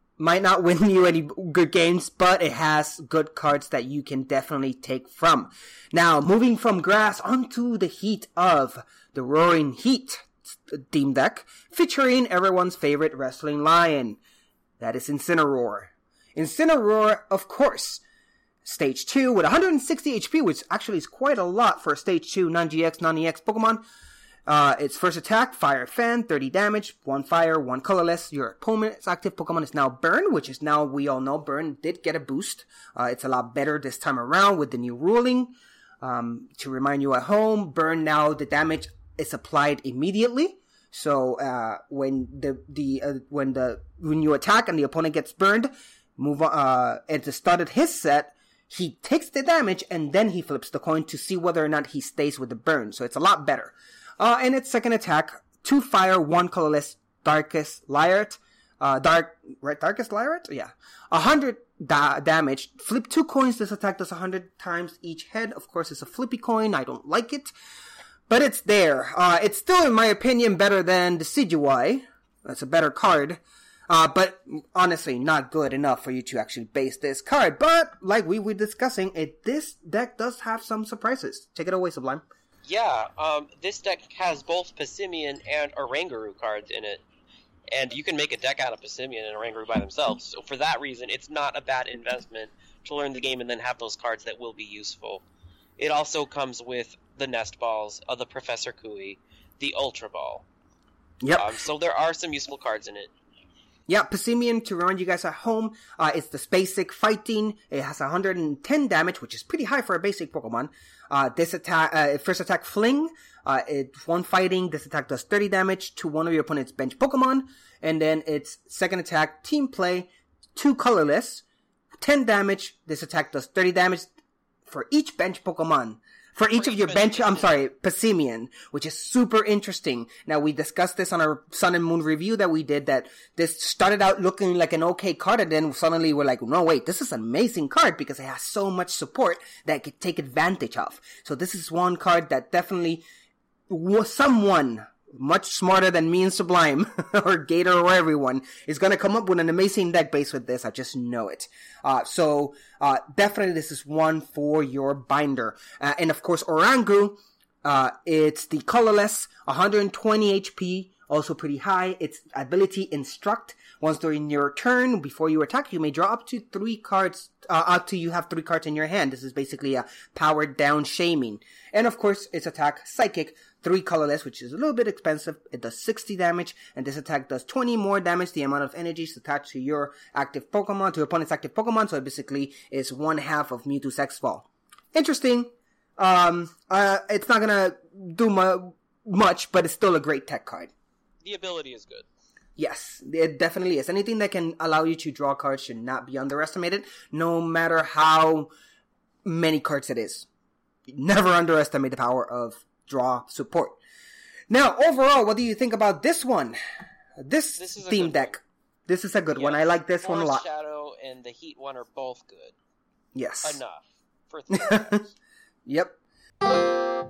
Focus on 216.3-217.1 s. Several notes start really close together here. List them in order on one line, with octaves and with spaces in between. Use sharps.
G4 A#3 C4 F4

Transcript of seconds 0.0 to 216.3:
might not win you any good games, but it has good cards that you can definitely take from. Now, moving from grass onto the heat of the Roaring Heat theme deck, featuring everyone's favorite wrestling lion. That is Incineroar. Incineroar, of course, Stage 2 with 160 HP, which actually is quite a lot for a Stage 2 non-GX, non-EX Pokemon. Uh, its first attack, Fire Fang, 30 damage, 1 fire, 1 colorless. Your opponent's active Pokemon is now Burn, which is now, we all know, Burn did get a boost. Uh, it's a lot better this time around with the new ruling. Um, to remind you at home, Burn now, the damage is applied immediately. So, uh, when the, the, uh, when the, when you attack and the opponent gets burned, move on, uh, at the start of his set, he takes the damage and then he flips the coin to see whether or not he stays with the burn. So it's a lot better. Uh, and its second attack, two fire, one colorless, darkest Lariat, uh, dark, right, darkest Lariat? Yeah. A hundred da- damage. Flip two coins. This attack does a hundred times each head. Of course, it's a flippy coin. I don't like it. But it's there. Uh, it's still, in my opinion, better than Decidueye. That's a better card. Uh, but honestly, not good enough for you to actually base this card. But, like we were discussing, it, this deck does have some surprises. Take it away, Sublime. Yeah, um, this deck has both Passimian and Oranguru cards in it. And you can make a deck out of Passimian and Oranguru by themselves. So for that reason, it's not a bad investment to learn the game and then have those cards that will be useful. It also comes with the Nest Balls, of the Professor Kui, the Ultra Ball. Yep. Um, so there are some useful cards in it. Yeah, Passimian, to remind you guys at home, uh, it's the basic fighting. It has 110 damage, which is pretty high for a basic Pokemon. Uh, this attack, uh, first attack Fling, uh, it's one fighting. This attack does 30 damage to one of your opponent's bench Pokemon. And then its second attack, Team Play, two colorless, 10 damage. This attack does 30 damage for each bench Pokemon. For each of each your bench I'm sorry, Passimian, which is super interesting. Now we discussed this on our Sun and Moon review that we did that this started out looking like an okay card and then suddenly we're like, no wait, this is an amazing card because it has so much support that it could take advantage of. So this is one card that definitely was someone much smarter than me and Sublime or Gator or everyone is going to come up with an amazing deck based with this. I just know it. Uh, so, uh, definitely this is one for your binder. Uh, and of course, Orangu, uh, it's the colorless, 120 HP, also pretty high. Its ability instruct. Once during your turn, before you attack, you may draw up to three cards, uh, up to you have three cards in your hand. This is basically a powered down Shaymin. And of course, its attack, psychic, three colorless, which is a little bit expensive. It does 60 damage, and this attack does 20 more damage, the amount of energy attached to your active Pokemon, to your opponent's active Pokemon, so it basically is one half of Mewtwo's X-Ball. Interesting. Um, uh, it's not gonna do mu- much, but it's still a great tech card. The ability is good. Yes, it definitely is. Anything that can allow you to draw cards should not be underestimated, no matter how many cards it is. Never underestimate the power of draw support. Now, overall, what do you think about this one? This, This is theme deck. This is a good one. I like this one a lot. Shadow and the Heat one are both good. Yes. Enough. For three. Yep.